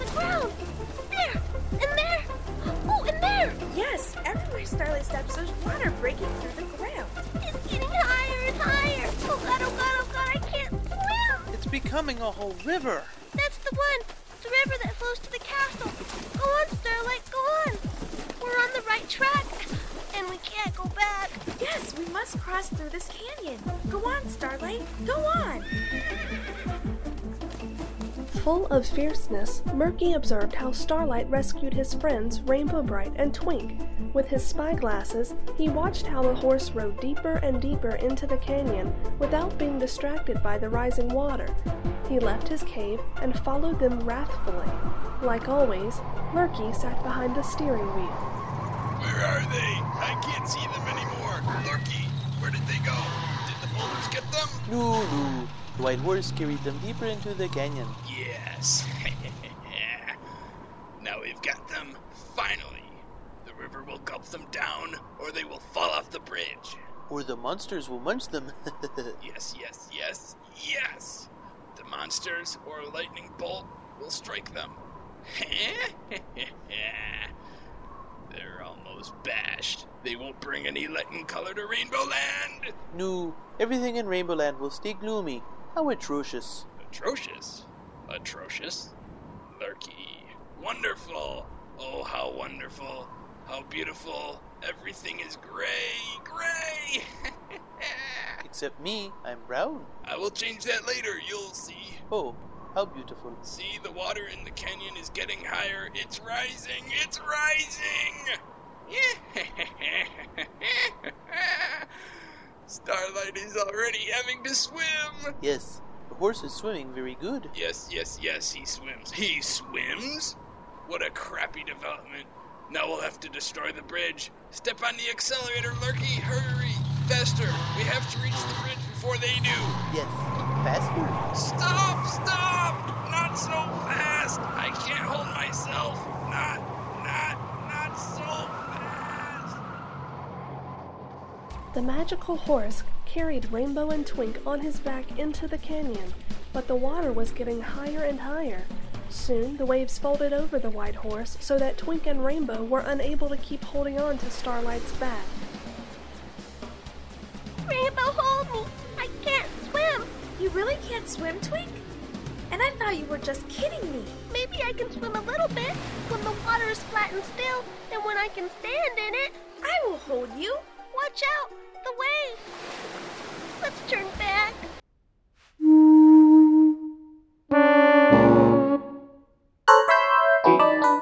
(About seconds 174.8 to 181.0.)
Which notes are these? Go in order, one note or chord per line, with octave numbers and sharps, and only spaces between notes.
D#4
C#4 D4
C#2 A#2
A4 C5 C#5 A#5 F#6
C#5 E5 B5 C6 E6 G6
E3 F#3 B3 C#4 E4
D#4 D5 A5 B5
D4 B4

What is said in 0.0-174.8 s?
the ground! There! And there! Oh, and there! Yes, everywhere Starlight steps, there's water breaking through the ground. It's getting higher and higher! Oh god, oh becoming a whole river. That's the one! The river that flows to the castle! Go on, Starlight, go on! We're on the right track! And we can't go back! Yes, we must cross through this canyon. Go on, Starlight. Go on. Full of fierceness, Murky observed how Starlight rescued his friends Rainbow Brite and Twink. With his spyglasses, he watched how the horse rode deeper and deeper into the canyon without being distracted by the rising water. He left his cave and followed them wrathfully. Like always, Murky sat behind the steering wheel. Where are they? I can't see them anymore. Lurky, where did they go? Did the boulders get them? No, no. The white horse carried them deeper into the canyon. Yes. now we've got them. Finally. The river will gulp them down, or they will fall off the bridge. Or the monsters will munch them. Yes, yes, yes, yes. The monsters or a lightning bolt will strike them. They're almost bashed. They won't bring any lightning color to Rainbow Land. no, everything in Rainbow Land will stay gloomy. How atrocious. Atrocious. Atrocious. Lurky. Wonderful. Oh, how wonderful. How beautiful. Everything is gray, gray. Except me, I'm brown. I will change that later, you'll see. Oh, how beautiful. See, the water in the canyon is getting higher. It's rising. It's rising. Starlight is already having to swim. Yes, the horse is swimming very good. Yes, yes, yes, he swims. He swims? What a crappy development. Now we'll have to destroy the bridge. Step on the accelerator, Lurky. Hurry. Faster. We have to reach the bridge before they do. Yes, faster. Stop! Stop! Not so fast! I can't hold myself! Not, not so fast! The magical horse carried Rainbow and Twink on his back into the canyon, but the water was getting higher and higher. Soon the waves folded over the white horse so that Twink and Rainbow were unable to keep holding on to Starlight's back. Rainbow, hold me! I can't swim! You really can't swim, Twink? And I thought you were just kidding me. Maybe I can swim a little bit when the water is flat and still, and when I can stand in it. I will hold you. Watch out! The wave! Let's turn back.